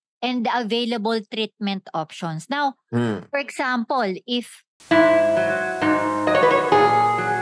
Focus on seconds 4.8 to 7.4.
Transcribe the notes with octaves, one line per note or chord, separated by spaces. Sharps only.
G#2 E4
F#3
G#2 D#4
F#3 D#5
C#5
B4
C#5
A#2 G#4
F#3